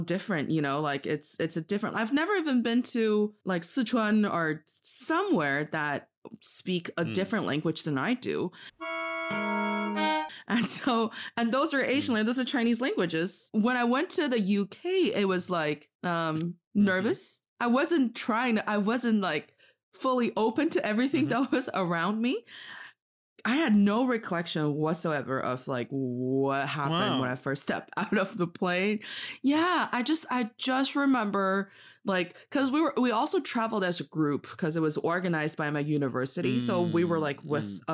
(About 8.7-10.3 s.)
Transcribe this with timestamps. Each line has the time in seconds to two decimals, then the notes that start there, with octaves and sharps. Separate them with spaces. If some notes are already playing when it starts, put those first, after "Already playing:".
8.81 E4 C#6 F6
9.31 G#3 A#4
9.95 D#4 G5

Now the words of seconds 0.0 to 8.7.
different, you know, like it's it's a different. I've never even been to like Sichuan or somewhere that speak a Hmm. different language than I do,